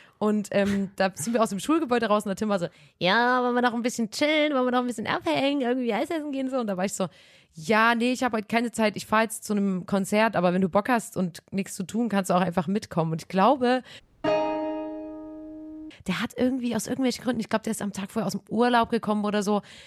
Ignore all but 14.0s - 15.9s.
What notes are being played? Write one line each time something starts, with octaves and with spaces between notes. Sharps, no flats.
D#4 G#4 D#5